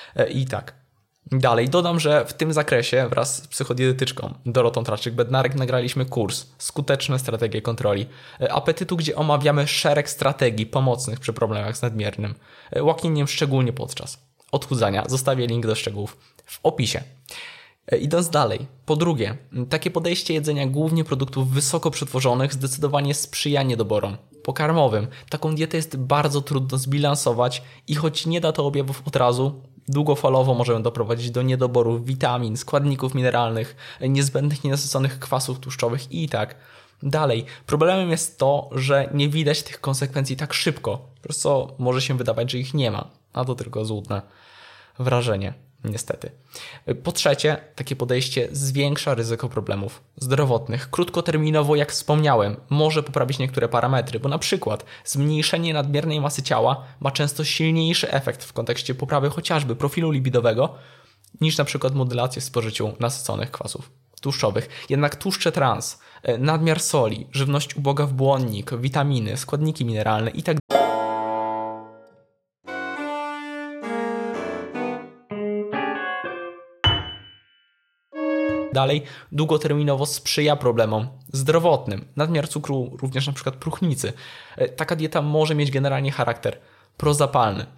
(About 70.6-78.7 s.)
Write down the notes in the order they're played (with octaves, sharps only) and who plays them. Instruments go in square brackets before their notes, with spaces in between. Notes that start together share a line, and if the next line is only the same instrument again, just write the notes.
[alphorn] A2 [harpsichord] A#3 C#4 [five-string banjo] G#4 F5
[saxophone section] F#2 E4 F#4 C5 F#5
D4
G#3 A#3
F2 A#2 F#3 A3 D4 E4
G2 D#3 B3
[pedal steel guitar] G#3
A3 C#4 D4 G4 G#4
C5 C#5 F#5
F4 C5 D6 G6
[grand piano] F#7
[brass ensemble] D4 D#4 C#5